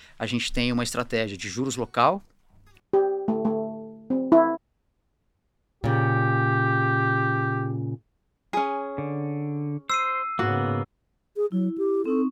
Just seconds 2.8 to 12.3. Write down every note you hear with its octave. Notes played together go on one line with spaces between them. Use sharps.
G4
A3
A3
C4
E4
A#2 C#3 G4
C#4 G#4
D3
C5 E6 C7 D#7
G#2 C#3 A#3 B3 F#4
G#4
F#3 E4
G4
C4 D#4 A4 C#6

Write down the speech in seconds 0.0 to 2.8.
a gente tem uma estratégia de juros local,